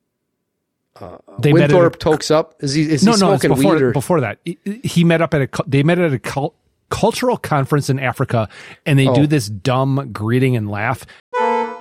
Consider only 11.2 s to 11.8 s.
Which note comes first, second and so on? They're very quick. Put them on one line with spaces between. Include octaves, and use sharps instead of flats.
B4 A4 A#3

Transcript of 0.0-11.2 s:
uh, They Winthorpe a- tokes up. Is he is no, he no, smoking before, weed or before that. He- met up at a, they met at a cul- cultural conference in Africa and they Oh. do this dumb greeting and laugh.